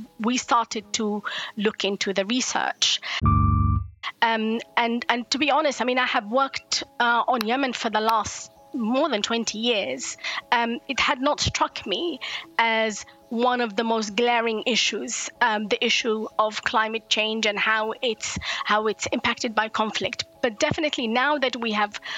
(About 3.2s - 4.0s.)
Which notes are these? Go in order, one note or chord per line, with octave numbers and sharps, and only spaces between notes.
A1 D2 G2 D6